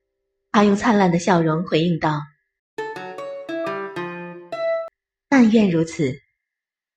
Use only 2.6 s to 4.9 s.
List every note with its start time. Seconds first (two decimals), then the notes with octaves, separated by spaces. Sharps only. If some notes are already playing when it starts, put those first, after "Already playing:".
2.78 A4
2.96 F#3
3.18 C#5
3.49 E4
3.66 G3
3.96 F3
4.52 E5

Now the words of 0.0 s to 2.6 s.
她用灿烂的笑容回应道